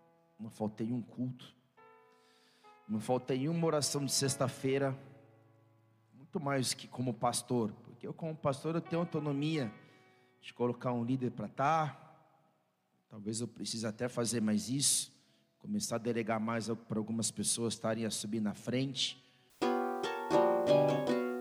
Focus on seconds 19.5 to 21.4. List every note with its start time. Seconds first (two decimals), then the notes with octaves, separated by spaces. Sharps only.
19.62 B3 F4 G4 C#5
20.03 A4 A#4 C#5 A5
20.31 F3 G3 A#3 F#4
20.67 B2 D3 G3 G#5
20.88 C4 C#5
21.07 B3 F#4 F5